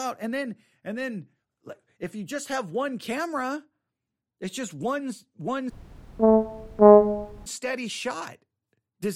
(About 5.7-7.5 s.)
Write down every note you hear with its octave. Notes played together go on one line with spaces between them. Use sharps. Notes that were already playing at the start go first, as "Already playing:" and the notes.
A3
G#3